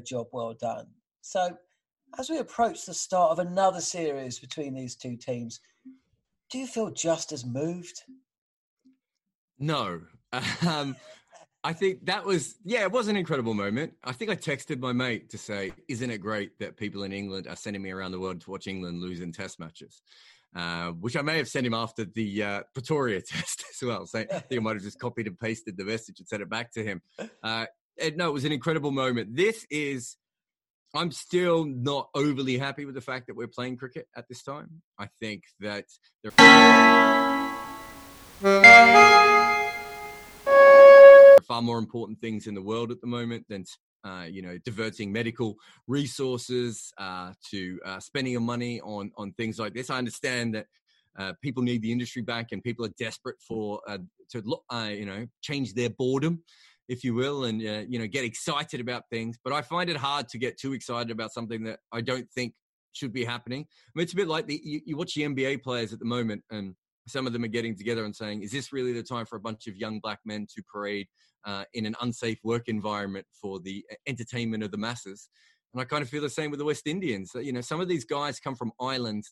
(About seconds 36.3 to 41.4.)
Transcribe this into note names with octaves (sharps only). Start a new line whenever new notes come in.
A#3 C#4 E4 A#4 A5 B6
G3
A#3 C7
G#4
C#5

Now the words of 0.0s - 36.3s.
job well done. So, as we approach the start of another series between these two teams, do you feel just as moved? No. Um, I think that was, yeah, it was an incredible moment. I think I texted my mate to say, Isn't it great that people in England are sending me around the world to watch England lose in test matches? Uh, which I may have sent him after the uh, Pretoria test as well. So I think I might have just copied and pasted the message and sent it back to him. Uh, and no, it was an incredible moment. This is, I'm still not overly happy with the fact that we're playing cricket at this time. I think that there